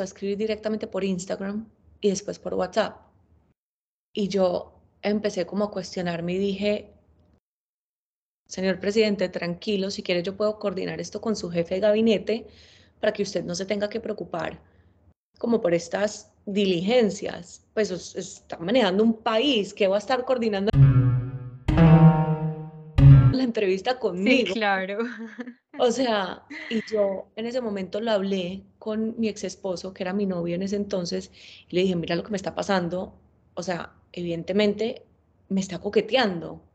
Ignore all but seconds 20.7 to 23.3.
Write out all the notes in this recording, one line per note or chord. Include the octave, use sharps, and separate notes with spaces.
C#3
B2
D#3
E3
D#3
C#3
B2